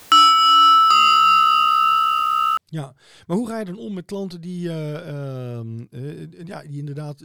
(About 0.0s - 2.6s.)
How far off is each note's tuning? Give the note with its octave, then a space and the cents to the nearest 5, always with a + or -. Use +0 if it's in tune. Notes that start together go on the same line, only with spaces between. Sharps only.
E6 -5
D#6 +10